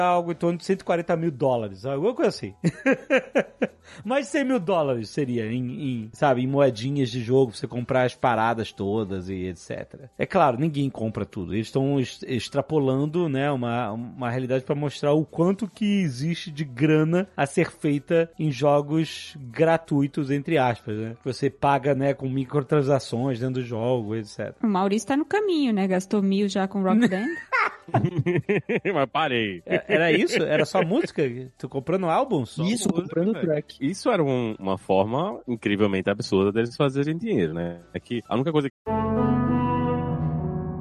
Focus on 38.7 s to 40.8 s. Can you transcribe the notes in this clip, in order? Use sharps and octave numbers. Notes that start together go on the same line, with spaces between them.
F#1 A3
C#3 B3
E3 B3
E2
D#2
F#3